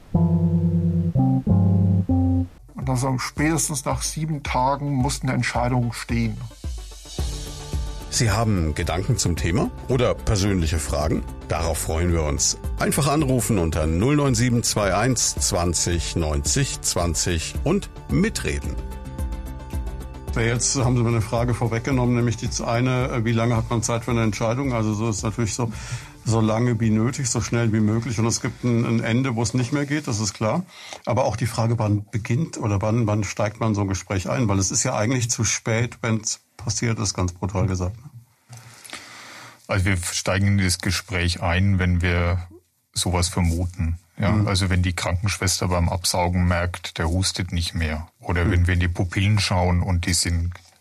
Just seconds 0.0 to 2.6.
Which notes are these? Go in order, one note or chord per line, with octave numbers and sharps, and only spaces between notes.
F#2 E3 F3
C3 F#3 C4
G2 F3 G3 G#3
F#2 C4